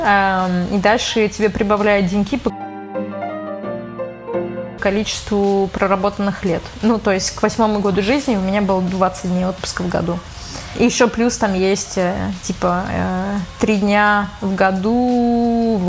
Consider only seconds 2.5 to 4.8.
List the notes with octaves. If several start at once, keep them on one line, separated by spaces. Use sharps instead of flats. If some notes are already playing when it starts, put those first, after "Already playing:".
Already playing: G#2 G3
G5
G#2 G3 C5
D5
F5
D#5
D5
C2 A#2 F3 D5
C5
A#4
C2 A#2 F3 C5
C5